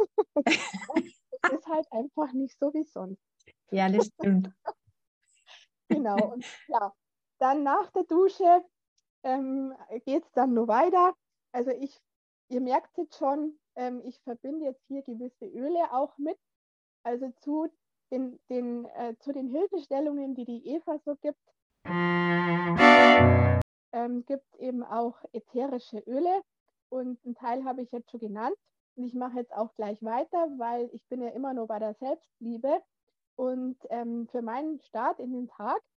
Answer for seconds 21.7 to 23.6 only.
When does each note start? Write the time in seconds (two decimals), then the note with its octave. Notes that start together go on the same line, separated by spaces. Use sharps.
21.87 F3
22.78 B3 D4 F#4 D5 E5 F5
23.17 F#2 B2